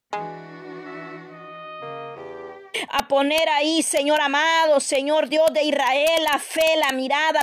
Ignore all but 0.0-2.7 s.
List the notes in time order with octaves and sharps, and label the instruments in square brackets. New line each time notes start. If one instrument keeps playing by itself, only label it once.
[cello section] E3 D4 F#4 [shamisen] G#3
[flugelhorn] E5
D#5
[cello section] C#3 [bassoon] A#3
[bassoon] E2 [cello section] G4